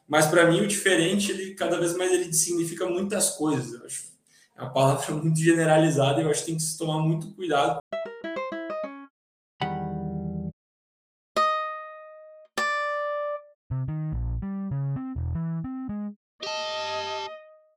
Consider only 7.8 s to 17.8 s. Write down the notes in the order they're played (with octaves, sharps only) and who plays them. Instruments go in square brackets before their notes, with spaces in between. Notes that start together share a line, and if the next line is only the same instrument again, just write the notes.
[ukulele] E5
A#4
E4
C5
E4
D#5
C#4
[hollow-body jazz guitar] E2 D#3 G3 F#5 B5
[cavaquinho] D#5
D5
[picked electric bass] C3
D#3
A#1
G3
C#3
C4
E1
E3
C4
G#3
[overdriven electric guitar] G4 A5 [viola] D#5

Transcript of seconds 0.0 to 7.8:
mas para mim o diferente, ele cada vez mais ele significa muitas coisas, eu acho é uma palavra muito generalizada e eu acho que tem que se tomar muito cuidado